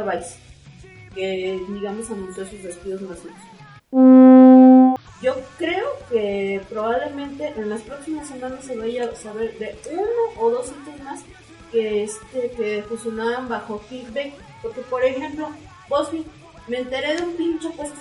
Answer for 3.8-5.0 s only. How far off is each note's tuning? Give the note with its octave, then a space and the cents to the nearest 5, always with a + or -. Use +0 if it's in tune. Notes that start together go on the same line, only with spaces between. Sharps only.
C4 -25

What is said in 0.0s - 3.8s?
Vice, que digamos anunció sus despidos masivos.